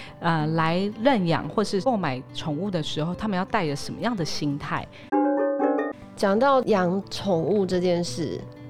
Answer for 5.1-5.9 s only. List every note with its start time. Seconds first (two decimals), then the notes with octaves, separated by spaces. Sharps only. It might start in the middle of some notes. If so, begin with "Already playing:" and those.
5.12 D4 F#4 G4 B4 C5
5.25 C#5
5.37 E4 G4 A4 C#5
5.59 C#4 D4 G4 A#4 C5 D5
5.78 A4 E5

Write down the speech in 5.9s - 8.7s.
讲到养宠物这件事，